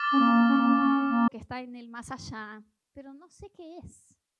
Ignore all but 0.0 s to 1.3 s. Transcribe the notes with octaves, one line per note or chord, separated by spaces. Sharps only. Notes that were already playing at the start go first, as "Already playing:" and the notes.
Already playing: D6 F6 A6
C#4
A#3
C#4
A#3
C#4
C#4
A#3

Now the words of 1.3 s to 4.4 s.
que está en el más allá, pero no sé qué es,